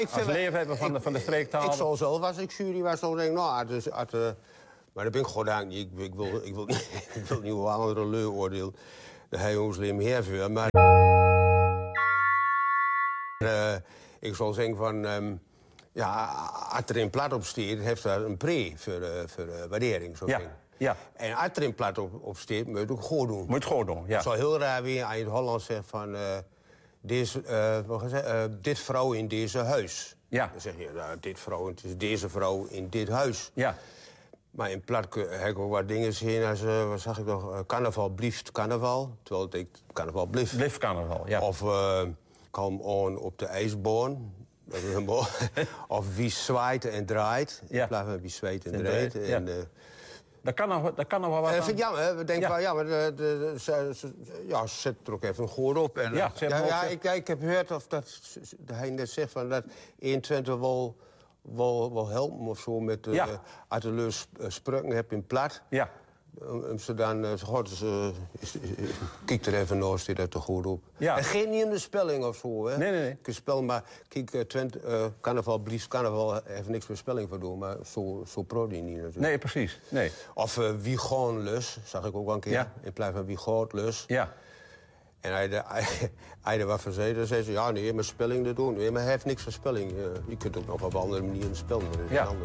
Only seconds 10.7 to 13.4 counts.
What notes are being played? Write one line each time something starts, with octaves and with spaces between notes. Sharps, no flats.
F#2 A#4 D#5 G#5 E6 D#7
C#6 F6 A6 B6